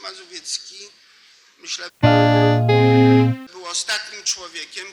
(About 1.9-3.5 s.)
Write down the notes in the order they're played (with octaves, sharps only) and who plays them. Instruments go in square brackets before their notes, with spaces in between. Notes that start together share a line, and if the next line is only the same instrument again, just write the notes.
[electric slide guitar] A#2 D#5 F5 [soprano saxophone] D4 [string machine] G#4
[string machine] C4 [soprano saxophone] G#4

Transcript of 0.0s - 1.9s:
Mazowiecki myślę,